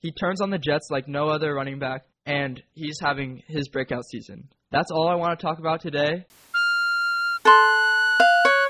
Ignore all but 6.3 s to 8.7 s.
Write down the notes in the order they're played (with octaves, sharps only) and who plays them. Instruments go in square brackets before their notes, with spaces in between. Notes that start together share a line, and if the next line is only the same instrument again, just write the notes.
[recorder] F6
[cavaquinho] A4 C6 [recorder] F#6
[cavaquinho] F5
C#5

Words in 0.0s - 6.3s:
He turns on the Jets like no other running back, and he's having his breakout season. That's all I want to talk about today.